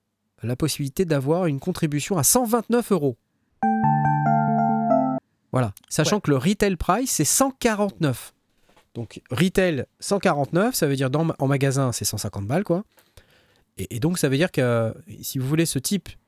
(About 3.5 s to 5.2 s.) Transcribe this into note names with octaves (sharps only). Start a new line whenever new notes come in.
A3 G5
D3 A5
D3 G5
A3 F5
A3
F5
A3
C4 E5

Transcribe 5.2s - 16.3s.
Voilà, sachant que le retail price c'est 149. Donc retail 149, ça veut dire dans, en magasin c'est 150 balles quoi. Et, donc ça veut dire que si vous voulez ce type